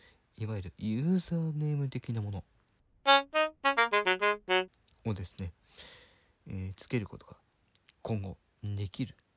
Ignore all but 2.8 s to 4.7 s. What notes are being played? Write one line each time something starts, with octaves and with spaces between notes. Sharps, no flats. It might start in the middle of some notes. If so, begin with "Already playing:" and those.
C#4
D#4
C#4
A#3
G#3
F#3
G#3
F#3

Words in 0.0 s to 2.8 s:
いわゆるユーザーネーム的なもの